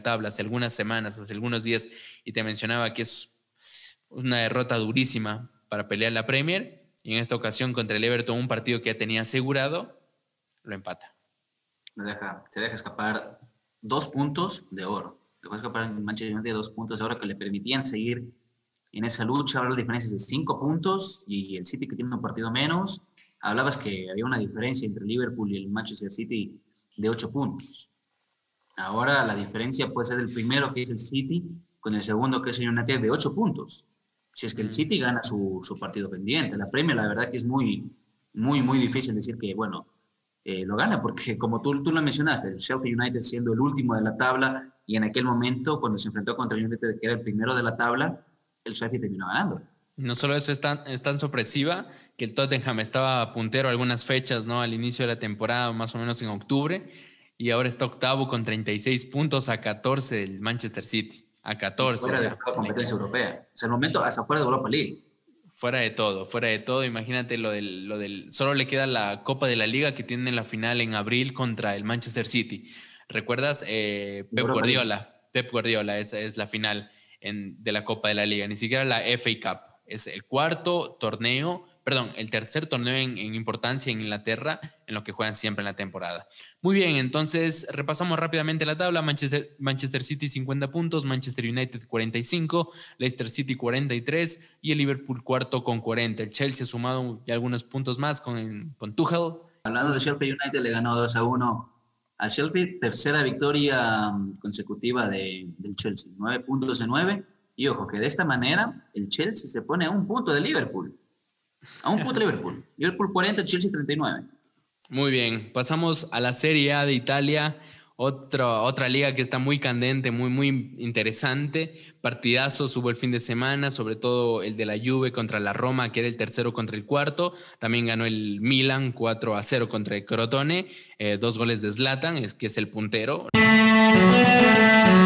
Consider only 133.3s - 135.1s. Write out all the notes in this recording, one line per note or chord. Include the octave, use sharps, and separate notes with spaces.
A3
F#3
B3
B3
A3
A3
F#3